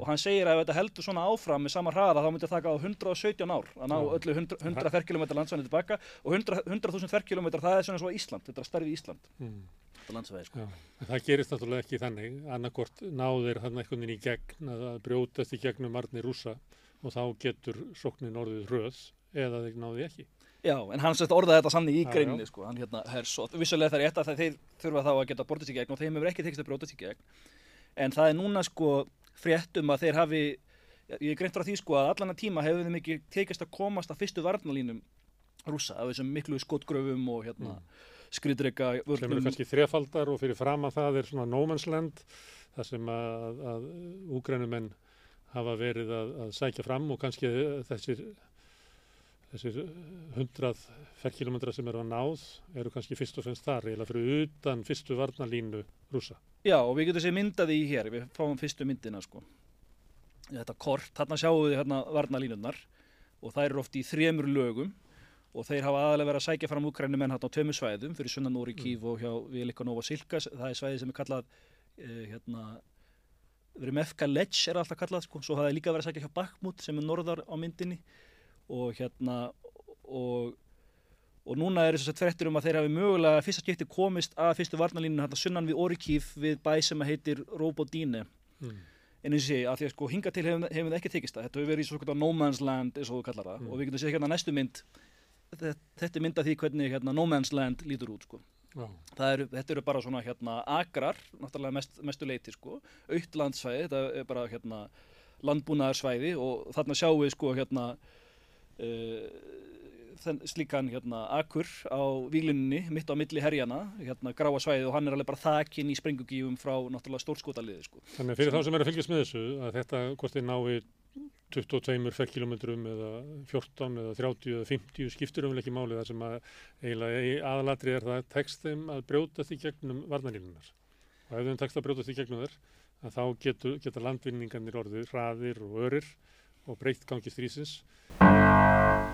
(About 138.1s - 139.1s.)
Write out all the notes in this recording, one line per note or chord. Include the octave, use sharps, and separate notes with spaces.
G1